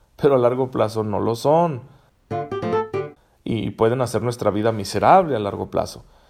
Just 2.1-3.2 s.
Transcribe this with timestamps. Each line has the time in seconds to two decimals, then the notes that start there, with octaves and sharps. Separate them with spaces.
2.31 D3 F4
2.51 G4
2.62 F3 A3
2.73 A4
2.93 D3 G4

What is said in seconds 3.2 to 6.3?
y pueden hacer nuestra vida miserable a largo plazo.